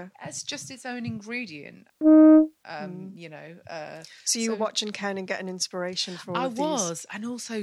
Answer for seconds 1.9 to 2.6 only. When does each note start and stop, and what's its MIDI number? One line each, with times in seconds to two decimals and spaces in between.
2.04 2.40 63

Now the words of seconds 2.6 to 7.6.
Um, You know. Uh, So you were watching Ken and getting inspiration for all I was, and also